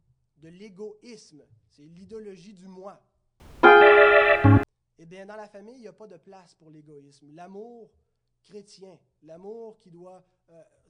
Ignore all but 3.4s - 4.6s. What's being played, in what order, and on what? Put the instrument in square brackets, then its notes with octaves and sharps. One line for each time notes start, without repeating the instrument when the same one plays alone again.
[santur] F4 G#4 G5
[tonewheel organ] D5 E5
G#2 C#4